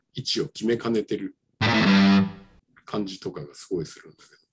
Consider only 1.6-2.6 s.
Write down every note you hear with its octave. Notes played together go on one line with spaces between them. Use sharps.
A2
A#2
A2
E2
G2